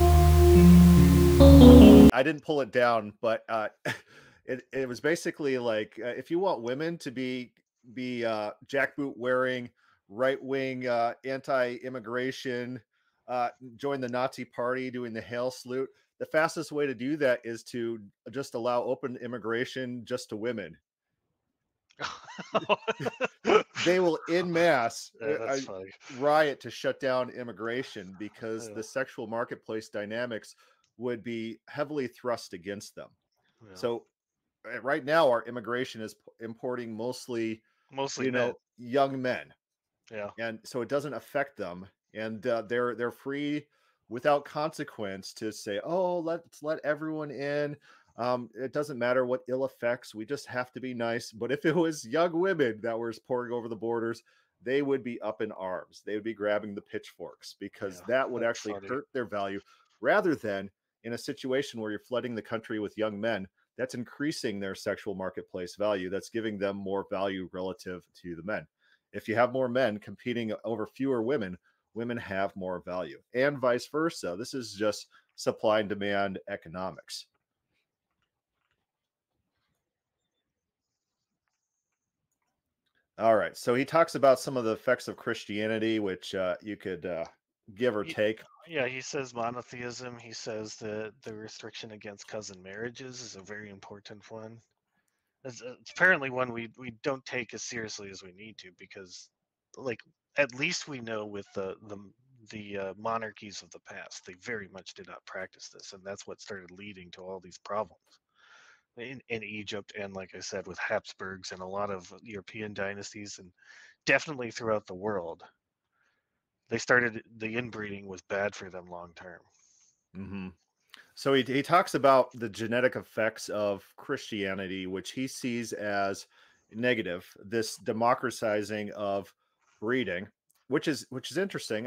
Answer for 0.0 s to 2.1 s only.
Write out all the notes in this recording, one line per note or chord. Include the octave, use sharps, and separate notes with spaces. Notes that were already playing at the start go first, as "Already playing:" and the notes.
Already playing: D#2 F4
D#2
F3
C#3
D#2 C#4
B3
D#2 G#3